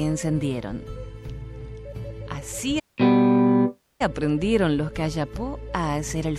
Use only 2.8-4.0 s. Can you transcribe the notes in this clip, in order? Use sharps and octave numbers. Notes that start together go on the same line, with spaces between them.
B2 G3 B3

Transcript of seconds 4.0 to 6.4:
aprendieron los Cayapó a hacer el